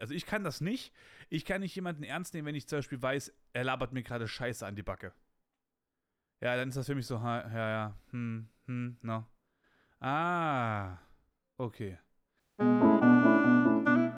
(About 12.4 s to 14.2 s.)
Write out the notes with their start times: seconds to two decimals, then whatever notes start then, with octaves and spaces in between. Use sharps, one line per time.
12.60 B2 G#3
12.81 A3 C#4 E4
13.01 B2 D4
13.23 A3 C#4 E4
13.44 B2
13.65 A3 C#4 E4
13.86 B2 D4
13.96 E4